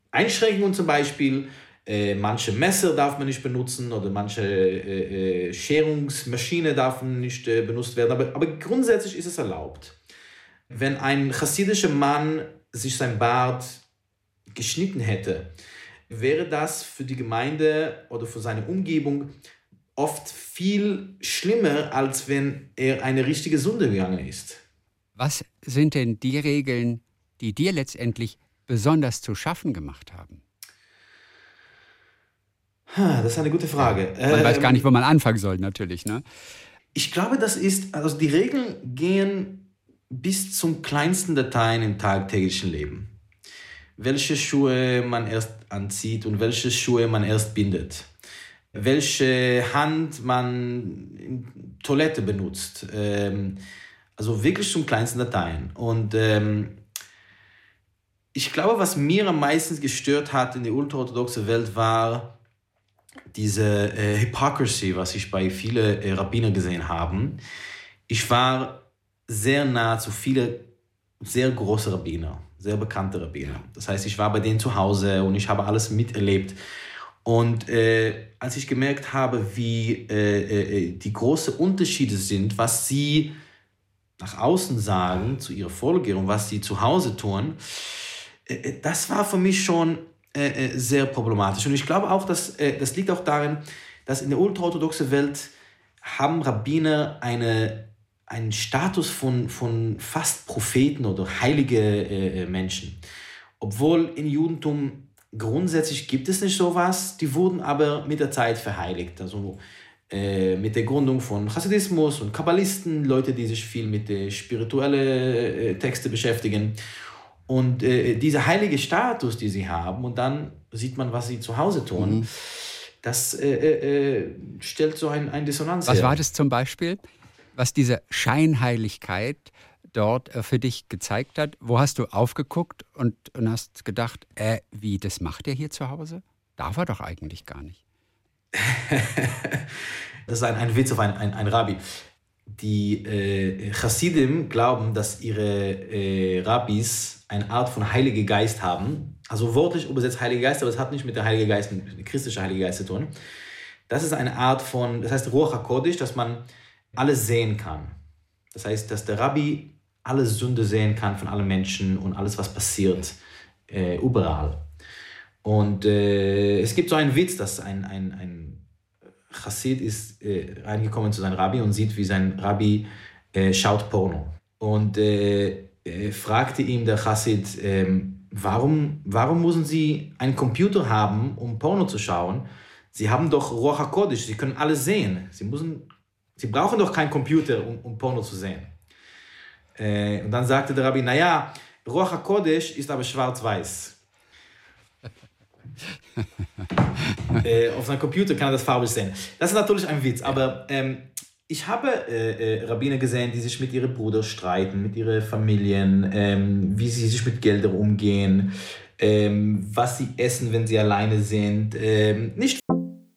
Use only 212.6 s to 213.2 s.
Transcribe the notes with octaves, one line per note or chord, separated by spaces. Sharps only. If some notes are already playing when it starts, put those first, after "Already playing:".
F3 A3 C4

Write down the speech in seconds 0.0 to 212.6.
Einschränkungen zum Beispiel, äh, manche Messer darf man nicht benutzen oder manche äh, äh, Scherungsmaschine darf nicht äh, benutzt werden, aber, aber grundsätzlich ist es erlaubt. Wenn ein chassidischer Mann sich sein Bart geschnitten hätte, wäre das für die Gemeinde oder für seine Umgebung oft viel schlimmer, als wenn er eine richtige Sünde gegangen ist. Was sind denn die Regeln, die dir letztendlich besonders zu schaffen gemacht haben? Das ist eine gute Frage. Man ähm, weiß gar nicht, wo man anfangen soll, natürlich. Ne? Ich glaube, das ist, also die Regeln gehen bis zum kleinsten Dateien im tagtäglichen Leben. Welche Schuhe man erst anzieht und welche Schuhe man erst bindet. Welche Hand man in Toilette benutzt. Ähm, also wirklich zum kleinsten Dateien. Und ähm, ich glaube, was mir am meisten gestört hat in der ultraorthodoxen Welt war, diese äh, Hypocrisy, was ich bei vielen äh, Rabbiner gesehen habe. Ich war sehr nah zu vielen sehr große Rabbiner, sehr bekannte Rabbiner. Das heißt, ich war bei denen zu Hause und ich habe alles miterlebt. Und äh, als ich gemerkt habe, wie äh, äh, die großen Unterschiede sind, was sie nach außen sagen zu ihrer Folge und was sie zu Hause tun, äh, das war für mich schon äh, äh, sehr problematisch. Und ich glaube auch, dass äh, das liegt auch darin, dass in der ultraorthodoxen Welt haben Rabbiner eine, einen Status von, von fast Propheten oder heilige äh, äh Menschen. Obwohl im Judentum grundsätzlich gibt es nicht sowas, die wurden aber mit der Zeit verheiligt. Also äh, mit der Gründung von Hasidismus und Kabbalisten, Leute, die sich viel mit äh, spirituellen äh, Texten beschäftigen. Und äh, dieser heilige Status, die sie haben, und dann sieht man, was sie zu Hause tun, mhm. das äh, äh, stellt so ein, ein Dissonanz Was her. war das zum Beispiel, was diese Scheinheiligkeit dort für dich gezeigt hat? Wo hast du aufgeguckt und, und hast gedacht, äh, wie, das macht er hier zu Hause? Darf er doch eigentlich gar nicht. das ist ein, ein Witz auf ein, ein, ein Rabbi die äh, Chassidim glauben, dass ihre äh, Rabbis eine Art von Heilige Geist haben. Also wortlich übersetzt Heilige Geist, aber es hat nicht mit der Heilige Geist, mit der christlichen Heilige Geist zu tun. Das ist eine Art von, das heißt Ruach HaKodesh, dass man alles sehen kann. Das heißt, dass der Rabbi alle Sünde sehen kann von allen Menschen und alles, was passiert, äh, überall. Und äh, es gibt so einen Witz, dass ein, ein, ein Chassid ist äh, reingekommen zu seinem Rabbi und sieht, wie sein Rabbi äh, schaut Porno. Und äh, fragte ihm der Chassid, ähm, warum, warum müssen Sie einen Computer haben, um Porno zu schauen? Sie haben doch Ruach HaKodesh, Sie können alles sehen. Sie, müssen, Sie brauchen doch keinen Computer, um, um Porno zu sehen. Äh, und dann sagte der Rabbi, naja, Ruach HaKodesh ist aber schwarz-weiß. äh, auf seinem Computer kann er das farbig sehen. Das ist natürlich ein Witz, aber ähm, ich habe äh, äh, Rabbiner gesehen, die sich mit ihren Brüdern streiten, mit ihren Familien, ähm, wie sie sich mit Geldern umgehen, ähm, was sie essen, wenn sie alleine sind. Ähm, nicht